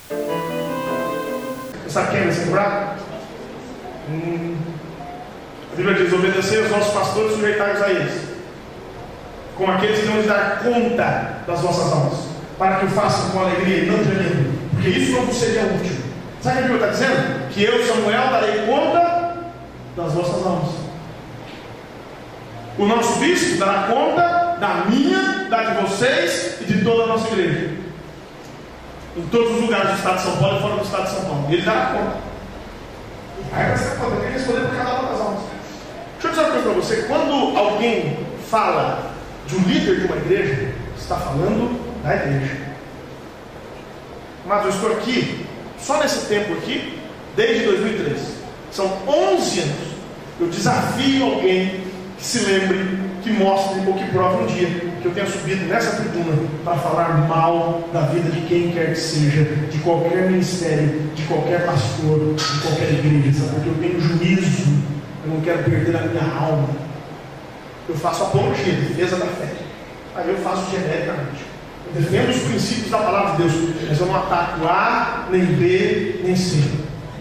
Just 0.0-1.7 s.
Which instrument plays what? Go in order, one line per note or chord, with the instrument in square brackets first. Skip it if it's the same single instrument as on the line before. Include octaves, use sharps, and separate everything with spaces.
[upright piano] F3 A3 D4
[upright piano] E3 [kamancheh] B4
[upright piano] B3 D4
[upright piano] C3 [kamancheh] C5
[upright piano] F3 G#3 B3 E4
D3
G#3 B3
C3